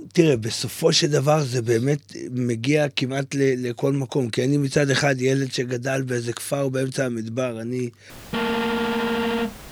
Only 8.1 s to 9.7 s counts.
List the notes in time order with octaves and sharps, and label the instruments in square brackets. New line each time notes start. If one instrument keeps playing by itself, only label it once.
[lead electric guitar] A3 A#3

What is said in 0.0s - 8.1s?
תראה, בסופו של דבר זה באמת מגיע כמעט לכל מקום, כי אני מצד אחד ילד שגדל באיזה כפר באמצע המדבר, אני,